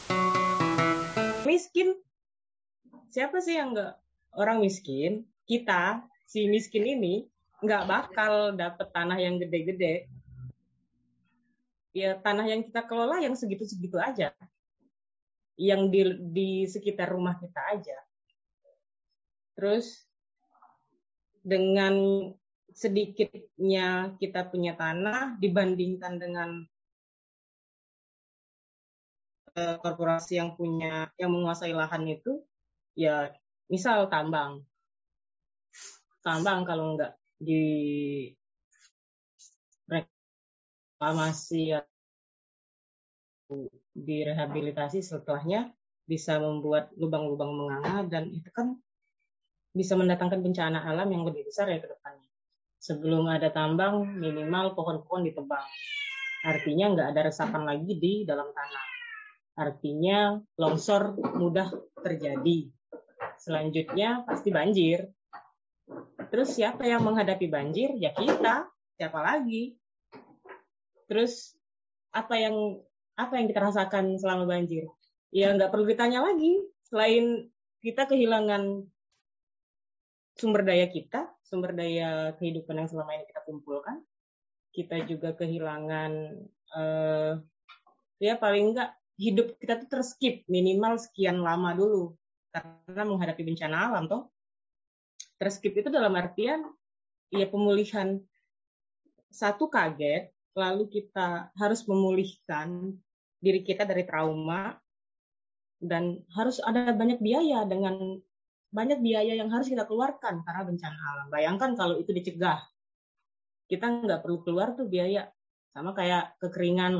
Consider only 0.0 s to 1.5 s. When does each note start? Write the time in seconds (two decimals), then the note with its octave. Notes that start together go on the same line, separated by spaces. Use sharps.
0.10 F#3
0.35 F#3
0.60 E3
0.78 E3
1.17 A3